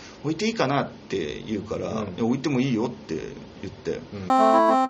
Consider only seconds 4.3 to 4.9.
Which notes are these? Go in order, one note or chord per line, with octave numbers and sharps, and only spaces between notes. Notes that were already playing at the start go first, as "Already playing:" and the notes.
Already playing: C4
A3
E4
C4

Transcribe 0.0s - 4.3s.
置いていいかな？って言うから、うん。置いてもいいよって言って、